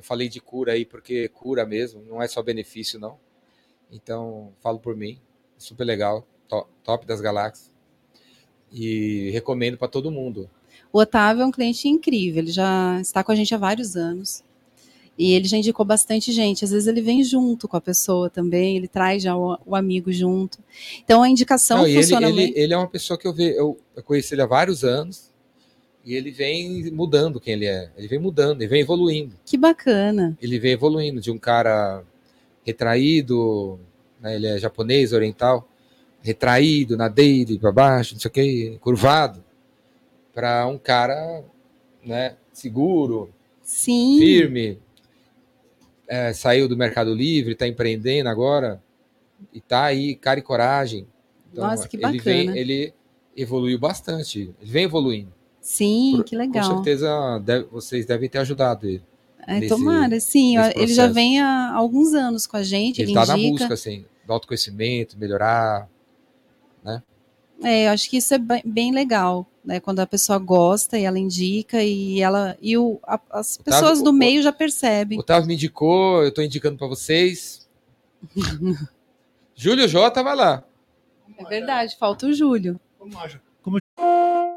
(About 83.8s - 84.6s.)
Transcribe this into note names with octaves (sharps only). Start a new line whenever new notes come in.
F4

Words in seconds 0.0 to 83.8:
falei de cura aí, porque cura mesmo, não é só benefício, não. Então, falo por mim, super legal, to- top das galáxias. E recomendo para todo mundo. O Otávio é um cliente incrível, ele já está com a gente há vários anos. E ele já indicou bastante gente. Às vezes ele vem junto com a pessoa também, ele traz já o, o amigo junto. Então a indicação Não, ele, funciona ele, muito. ele é uma pessoa que eu, ve, eu, eu conheci ele há vários anos e ele vem mudando quem ele é. Ele vem mudando, ele vem evoluindo. Que bacana. ele vem evoluindo de um cara retraído, né, ele é japonês, oriental, retraído na dele, para baixo, não sei o que, curvado, para um cara né, seguro, Sim. firme, é, saiu do Mercado Livre, está empreendendo agora e tá aí, cara e coragem. Então, Nossa, que ele vem, bacana. ele evoluiu bastante, ele vem evoluindo. Sim, Por- que Com legal. certeza deve- vocês devem ter ajudado ele. É, nesse- tomara, sim. Ele já vem há alguns anos com a gente, Ele está na busca, assim, do autoconhecimento, melhorar. É, eu acho que isso é bem legal, né? Quando a pessoa gosta e ela indica e ela e o, a- as Otávio, pessoas do o- meio já percebem. O Otávio me indicou, eu estou indicando para vocês. Júlio J, vai lá. É verdade, falta o Júlio. Como acha? Como